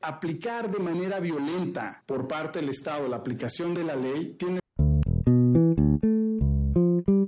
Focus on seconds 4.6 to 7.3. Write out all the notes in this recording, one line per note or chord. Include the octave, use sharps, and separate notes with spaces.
D2
E1
B2
E3
D2
A3
C#2
F3
G3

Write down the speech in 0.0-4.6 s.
Aplicar de manera violenta por parte del Estado la aplicación de la ley tiene un